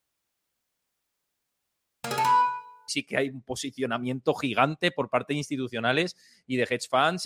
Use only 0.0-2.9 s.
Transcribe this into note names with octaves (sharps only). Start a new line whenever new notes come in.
A#3
G#4
A4
B4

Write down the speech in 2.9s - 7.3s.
sí que hay un posicionamiento gigante por parte de institucionales y de hedge funds